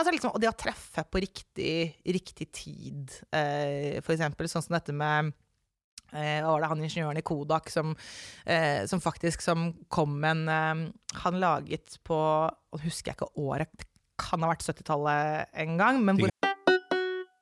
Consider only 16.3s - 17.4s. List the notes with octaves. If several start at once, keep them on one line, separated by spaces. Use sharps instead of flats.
G4
F#4
F#4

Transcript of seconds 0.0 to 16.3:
Altså liksom, og det å treffe på riktig, riktig tid, uh, for eksempel. Sånn som dette med Eh, var det han ingeniøren i Kodak som, eh, som faktisk som kom med en eh, Han laget på Nå husker jeg ikke året, det kan ha vært 70-tallet en gang, men Digital.